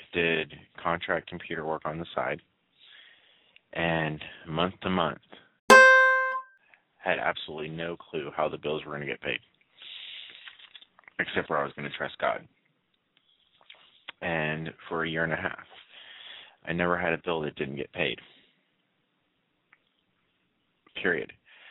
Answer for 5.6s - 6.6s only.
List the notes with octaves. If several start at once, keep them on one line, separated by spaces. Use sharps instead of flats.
C5